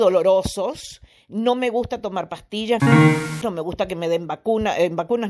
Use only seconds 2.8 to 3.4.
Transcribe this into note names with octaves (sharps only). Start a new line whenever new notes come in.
C#3
A#3
D#3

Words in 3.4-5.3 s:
no me gusta que me den vacunas, vacunas